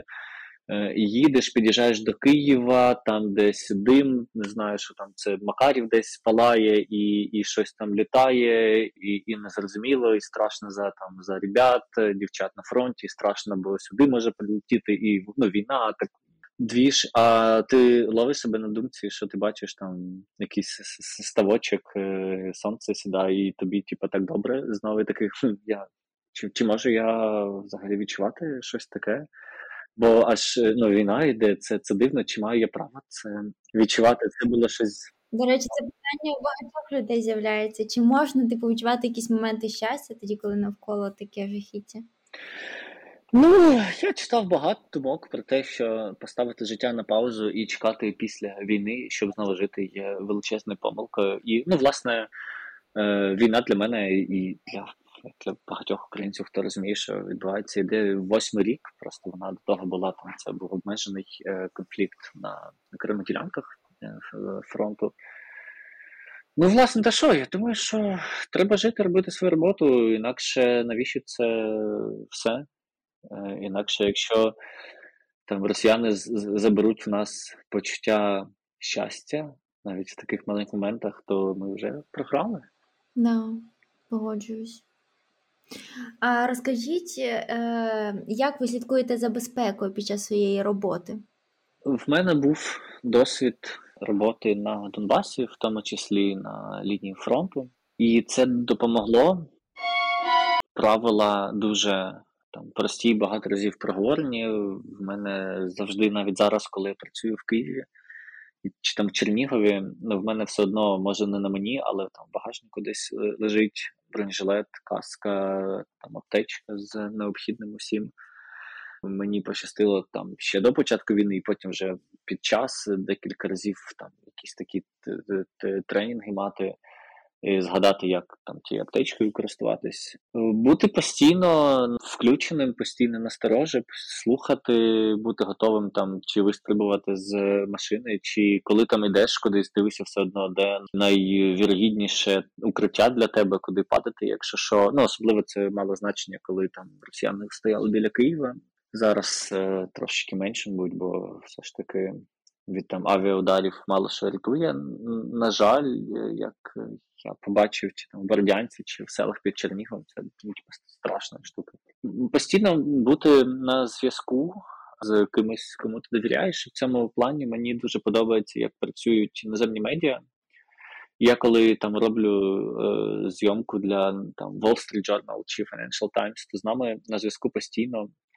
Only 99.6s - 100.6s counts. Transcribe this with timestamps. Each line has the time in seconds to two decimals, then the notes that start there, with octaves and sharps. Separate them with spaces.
99.78 F5 C#6
100.22 F4 F#5 B5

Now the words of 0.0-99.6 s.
Е, їдеш, під'їжджаєш до Києва, там десь дим, не знаю, що там це Макарів десь палає, і і щось там літає, і і незрозуміло, і страшно за там за ребят, дівчат на фронті, і страшно, бо сюди може прилетіти, і ну, війна, так двіж. А ти ловиш себе на думці, що ти бачиш там якийсь ставочок, е, сонце сідає, і тобі, типу, так добре. Знову такий, я чи, чи можу я взагалі відчувати щось таке? Бо аж ну, війна йде, це це дивно, чи маю я право це відчувати. Це було щось. До речі, це питання у багатьох людей з'являється. Чи можна типу, відчувати якісь моменти щастя, тоді, коли навколо таке жахіття? Ну, я читав багато думок про те, що поставити життя на паузу і чекати після війни, щоб знову жити, є величезною помилкою. І, ну, власне, е, війна для мене і для для багатьох українців, хто розуміє, що відбувається, йде восьмий рік. Просто вона до того була там. Це був обмежений е, конфлікт на окремих ділянках е, фронту. Ну, власне, та що? Я думаю, що треба жити, робити свою роботу, інакше навіщо це все? Е, інакше, якщо там росіяни заберуть в нас почуття щастя, навіть в таких маленьких моментах, то ми вже програли. Да, погоджуюсь. А розкажіть, е, як ви слідкуєте за безпекою під час своєї роботи? В мене був досвід роботи на Донбасі, в тому числі на лінії фронту, і це допомогло.